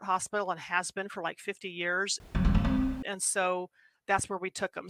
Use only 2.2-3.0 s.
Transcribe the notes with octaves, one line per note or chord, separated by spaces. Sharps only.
F#3
G3
A#3
C4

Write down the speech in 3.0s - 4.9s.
And so that's where we took him.